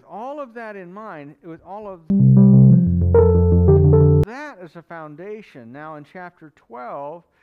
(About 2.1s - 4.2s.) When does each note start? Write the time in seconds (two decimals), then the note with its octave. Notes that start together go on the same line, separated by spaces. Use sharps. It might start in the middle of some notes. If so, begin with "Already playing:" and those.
Already playing: G3
2.20 C3
2.37 G3
2.53 C3
2.70 F3
2.87 F2
3.02 F2
3.15 A#4
3.19 F2 A4
3.35 F2
3.51 F2
3.68 D3 G4
3.84 D3
3.93 A4
4.00 D3